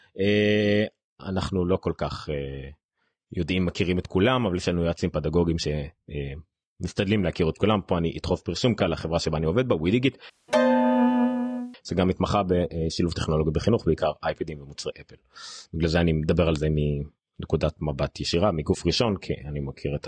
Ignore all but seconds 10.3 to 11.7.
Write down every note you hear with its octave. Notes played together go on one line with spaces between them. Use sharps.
B3 C5 D#5 A5